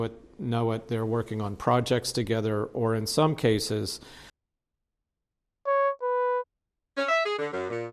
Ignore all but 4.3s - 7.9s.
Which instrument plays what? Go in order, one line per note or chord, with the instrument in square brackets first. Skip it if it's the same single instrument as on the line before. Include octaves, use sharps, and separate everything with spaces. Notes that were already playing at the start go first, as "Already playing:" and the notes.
[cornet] C#5
B4
[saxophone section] C#4
E5
G#4
D3
F#2
A#2